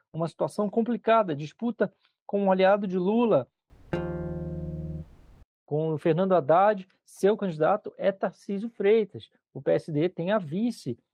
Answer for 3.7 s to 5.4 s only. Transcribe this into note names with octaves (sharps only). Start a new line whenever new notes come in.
D#2 F3